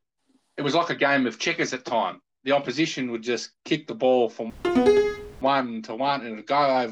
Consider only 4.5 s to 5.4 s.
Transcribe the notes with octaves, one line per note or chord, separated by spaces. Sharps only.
F4
B3
G#4
G#4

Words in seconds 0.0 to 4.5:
it was like a game of checkers at time the opposition would just kick the ball from